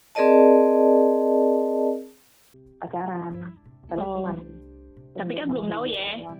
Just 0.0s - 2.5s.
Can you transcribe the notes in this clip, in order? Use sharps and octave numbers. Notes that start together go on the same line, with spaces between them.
C4 G#4 A#4 D5 D#5 A5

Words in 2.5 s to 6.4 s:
pacaran. Tapi Oh. cuman Tapi kan belum tahu ya.